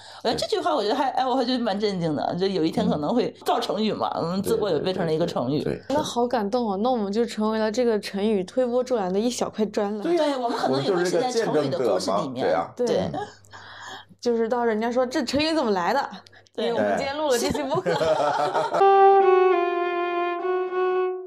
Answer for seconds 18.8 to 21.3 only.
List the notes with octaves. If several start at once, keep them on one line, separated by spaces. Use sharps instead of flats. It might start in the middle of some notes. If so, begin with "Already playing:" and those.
Already playing: G4
F#4
F4
F#4
F#4